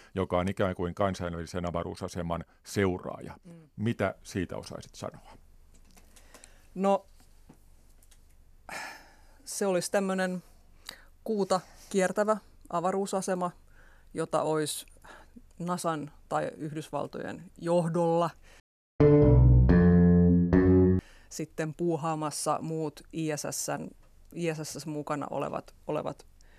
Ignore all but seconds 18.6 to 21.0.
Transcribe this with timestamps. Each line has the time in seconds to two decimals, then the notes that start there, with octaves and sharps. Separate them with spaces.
19.00 D3
19.22 B1
19.69 F2
20.53 F#2